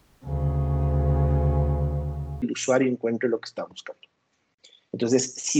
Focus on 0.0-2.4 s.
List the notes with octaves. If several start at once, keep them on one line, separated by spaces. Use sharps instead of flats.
D2 C#3